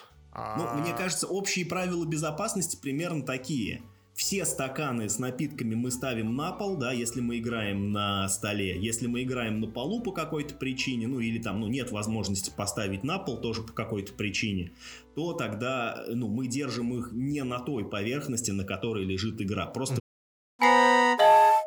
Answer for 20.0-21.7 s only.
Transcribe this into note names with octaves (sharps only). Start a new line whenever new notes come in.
B3 C5 G#5 A#5 B5 C7
G#4 D#5 F5 A5 F#7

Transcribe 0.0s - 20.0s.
ну, а... мне кажется, общие правила безопасности примерно такие. Все стаканы с напитками мы ставим на пол, да, если мы играем на столе. Если мы играем на полу по какой-то причине, ну или там, ну нет возможности поставить на пол тоже по какой-то причине, то тогда, ну, мы держим их не на той поверхности, на которой лежит игра, просто